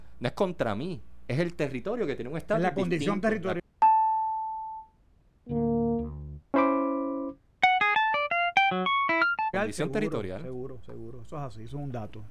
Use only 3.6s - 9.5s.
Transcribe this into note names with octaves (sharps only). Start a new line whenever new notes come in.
A5
D1 D2 D3 A#3
D2
C#4 E4 C5 B5 D6
F#5
G#4
A5
D5
F5
G5
F#3
C#6
E4
F6
A5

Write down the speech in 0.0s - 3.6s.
no es contra mí es el territorio que tiene un estado. La condición territorial.